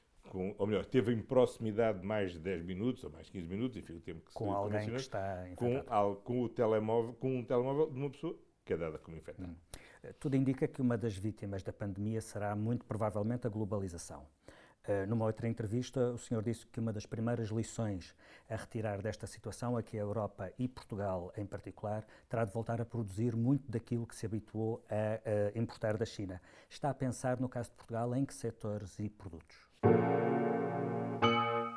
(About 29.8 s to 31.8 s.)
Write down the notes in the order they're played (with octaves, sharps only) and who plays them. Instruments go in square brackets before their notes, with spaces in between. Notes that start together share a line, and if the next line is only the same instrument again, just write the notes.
[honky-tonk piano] A#2 C#3 F3 F#4 A4
A#2 G#5 D#6 E6 C#7 F#7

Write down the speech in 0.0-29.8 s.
com, ou melhor, teve em proximidade mais de 10 minutos ou mais 15 minutos, enfim, o tempo que com se alguém que está com, al, com, o telemóvel, com um telemóvel de uma pessoa que é dada como infectada. Hum. Tudo indica que uma das vítimas da pandemia será muito provavelmente a globalização. Uh, numa outra entrevista, o senhor disse que uma das primeiras lições a retirar desta situação é que a Europa e Portugal, em particular, terá de voltar a produzir muito daquilo que se habituou a, a importar da China. Está a pensar, no caso de Portugal, em que setores e produtos?